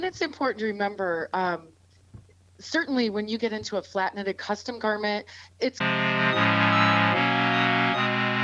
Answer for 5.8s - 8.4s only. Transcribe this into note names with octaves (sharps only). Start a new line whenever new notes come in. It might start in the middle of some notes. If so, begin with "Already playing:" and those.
Already playing: C3 F3 G#3 C4
A2 F3 G#3 C#4 D#6
E6
B2 F#3 A#3 C#4
D#6
B2 G#3 C4 D#6